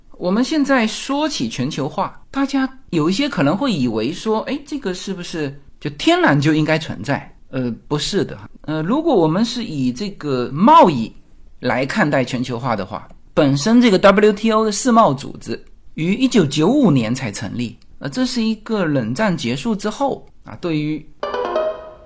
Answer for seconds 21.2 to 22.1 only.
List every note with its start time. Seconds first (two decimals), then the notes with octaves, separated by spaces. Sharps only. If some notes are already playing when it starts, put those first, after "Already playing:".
21.23 D5
21.34 B4
21.45 F4
21.56 D#5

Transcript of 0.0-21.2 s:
我们现在说起全球化，大家有一些可能会以为说，哎，这个是不是就天然就应该存在？呃，不是的。呃，如果我们是以这个贸易 来看待全球化的话，本身这个 WTO 的世贸组织 于一九九五年才成立，呃，这是一个冷战结束之后啊，对于